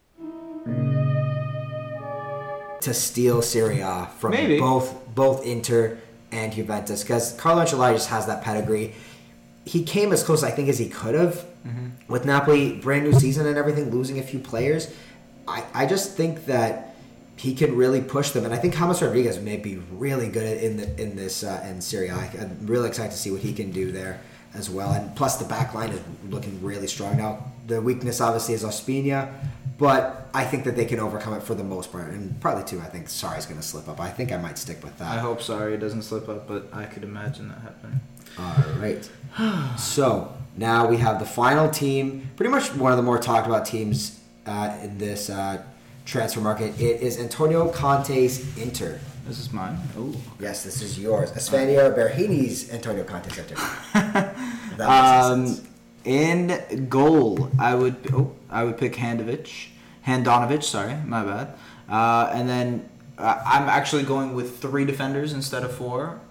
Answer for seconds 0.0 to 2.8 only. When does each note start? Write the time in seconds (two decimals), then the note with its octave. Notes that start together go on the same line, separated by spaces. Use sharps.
0.16 D#4 E4
0.66 A#2 C#3 D#5
1.98 G#4 D5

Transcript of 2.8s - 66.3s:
to, steal Serie A from Maybe. both both Inter and Juventus because Carlo Ancelotti just has that pedigree. He came as close, I think, as he could have with Napoli, brand new season and everything, losing a few players. I, I just think that he can really push them, and I think James Rodriguez may be really good in the in this uh, in Serie A. I'm really excited to see what he can do there as well. And plus, the back line is looking really strong now. The weakness obviously is Ospina, but I think that they can overcome it for the most part. And probably too, I think Sarri's going to slip up. I think I might stick with that. I hope sorry it doesn't slip up, but I could imagine that happening. All right. so now we have the final team, pretty much one of the more talked about teams uh, in this uh, transfer market. It is Antonio Conte's Inter. This is mine. Oh. Yes, this is yours. Esfandia Berhini's Antonio Conte's Inter. That makes sense. Um, in goal, I would oh I would pick Handovich, Handonovich. Sorry, my bad. Uh, and then uh, I'm actually going with three defenders instead of four.